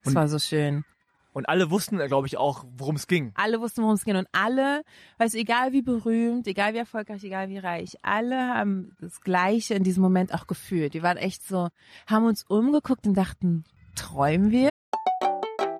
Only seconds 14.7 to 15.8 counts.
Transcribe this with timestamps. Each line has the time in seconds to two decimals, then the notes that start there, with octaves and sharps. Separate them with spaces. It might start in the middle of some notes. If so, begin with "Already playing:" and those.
14.93 A5
15.06 F#5
15.21 F#3 D4 G5
15.43 A4
15.59 E3 G4 E5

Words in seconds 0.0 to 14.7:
Es war so schön. Und alle wussten, glaube ich, auch, worum es ging. Alle wussten, worum es ging. Und alle, weißt du, egal wie berühmt, egal wie erfolgreich, egal wie reich, alle haben das Gleiche in diesem Moment auch gefühlt. Die waren echt so, haben uns umgeguckt und dachten, träumen wir?